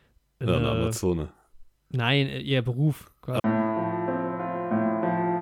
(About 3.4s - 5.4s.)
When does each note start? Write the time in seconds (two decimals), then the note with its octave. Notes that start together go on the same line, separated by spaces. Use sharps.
3.44 A2
3.76 F3
4.08 C4
4.39 F4
4.71 A2
5.03 F3